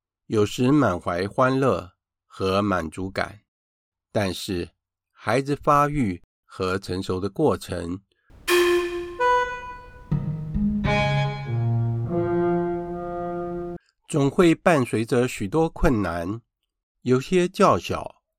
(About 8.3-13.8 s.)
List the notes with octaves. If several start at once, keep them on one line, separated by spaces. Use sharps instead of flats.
F4
B4
D#3
G#3
C#3 G#3 G#5
A#2
F3
F3